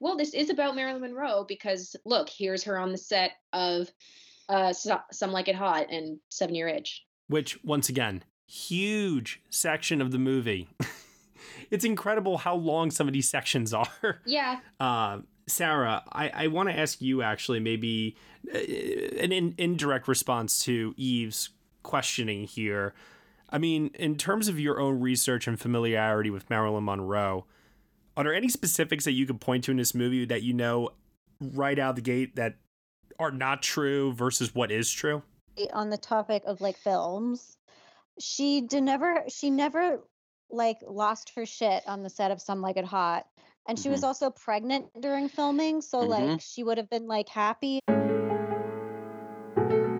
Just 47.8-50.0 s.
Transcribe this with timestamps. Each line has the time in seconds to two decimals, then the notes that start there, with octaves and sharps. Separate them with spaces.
47.88 A2 G#3 C#4 C#5
48.09 A3 A4
48.30 G#4
48.51 G#4
49.56 B2 F#3 A3 G#4
49.70 A3 A4
49.84 A3 A4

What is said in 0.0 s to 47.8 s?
well, this is about Marilyn Monroe because look, here's her on the set of uh, Some Like It Hot and Seven Year Itch. which once again huge section of the movie it's incredible how long some of these sections are Yeah. uh, sarah i, I want to ask you actually maybe uh, an in, indirect response to eve's questioning here. I mean in terms of your own research and familiarity with marilyn monroe are there any specifics that you could point to in this movie that you know right out the gate that are not true versus what is true? On the topic of like films she did never she never like lost her shit on the set of some like it hot and she was Mhm. also pregnant during filming so Mhm. like she would have been like happy